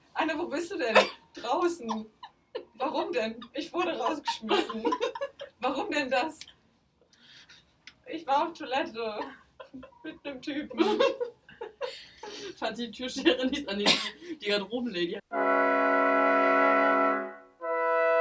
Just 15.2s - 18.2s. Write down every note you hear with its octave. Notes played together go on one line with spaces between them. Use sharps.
G#3 C#4 F#4 B4 E5
E4 B4 E5